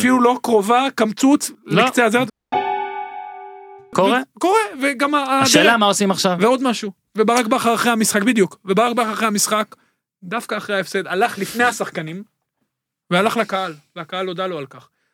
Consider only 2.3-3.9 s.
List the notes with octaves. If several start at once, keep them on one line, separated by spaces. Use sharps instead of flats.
G4 F#5 G#5 A5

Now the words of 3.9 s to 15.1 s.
קורה. ו- קורה, וגם השאלה הדרך. מה עושים עכשיו. ועוד משהו, וברק בכר אחרי המשחק, בדיוק, וברק בכר אחרי המשחק, דווקא אחרי ההפסד, הלך לפני השחקנים, והלך לקהל, והקהל הודה לו על כך.